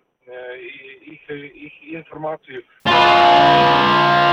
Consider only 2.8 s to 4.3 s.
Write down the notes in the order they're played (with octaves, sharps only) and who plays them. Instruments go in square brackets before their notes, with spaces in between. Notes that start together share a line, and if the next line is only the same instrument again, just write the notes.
[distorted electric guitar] F4 B4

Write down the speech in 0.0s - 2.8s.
э, их, их информацию,